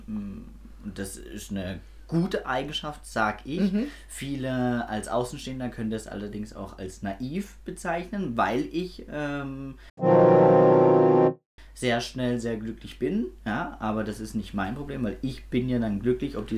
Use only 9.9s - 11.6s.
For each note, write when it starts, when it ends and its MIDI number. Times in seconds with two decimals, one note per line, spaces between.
10.00 11.27 47
10.00 11.27 51
10.00 11.27 53
10.00 11.27 54
10.00 11.27 60